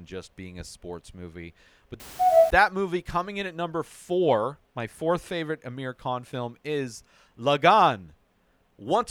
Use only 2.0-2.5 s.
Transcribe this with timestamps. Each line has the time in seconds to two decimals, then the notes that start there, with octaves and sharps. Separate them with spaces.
2.19 F#5
2.31 E5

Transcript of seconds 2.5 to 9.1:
that movie coming in at number four, my fourth favorite Aamir Khan film is Lagan. Once